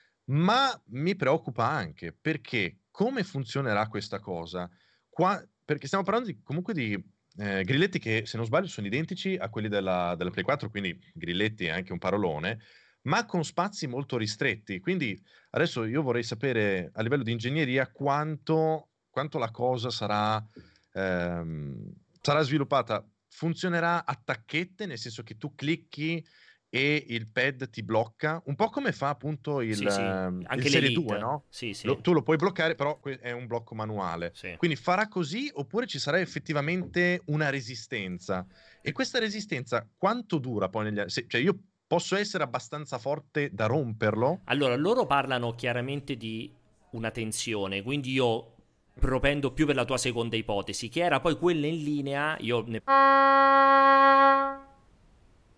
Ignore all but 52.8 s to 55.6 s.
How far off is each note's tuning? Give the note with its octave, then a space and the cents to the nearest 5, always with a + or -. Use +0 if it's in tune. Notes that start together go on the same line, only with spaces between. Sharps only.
C#4 -25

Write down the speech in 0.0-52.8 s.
ma mi preoccupa anche perché come funzionerà questa cosa? Qua, perché stiamo parlando di, comunque di eh, grilletti che, se non sbaglio, sono identici a quelli della, della Play 4, quindi grilletti è anche un parolone, ma con spazi molto ristretti. Quindi adesso io vorrei sapere a livello di ingegneria quanto, quanto la cosa sarà, ehm, sarà sviluppata. Funzionerà a tacchette, nel senso che tu clicchi e il pad ti blocca, un po' come fa appunto il, sì, sì. Anche il Serie 2, no? Sì, sì. Lo, tu lo puoi bloccare, però è un blocco manuale. Sì. Quindi farà così oppure ci sarà effettivamente una resistenza. E questa resistenza quanto dura poi negli anni? Cioè io posso essere abbastanza forte da romperlo? Allora, loro parlano chiaramente di una tensione, quindi io propendo più per la tua seconda ipotesi, che era poi quella in linea, io ne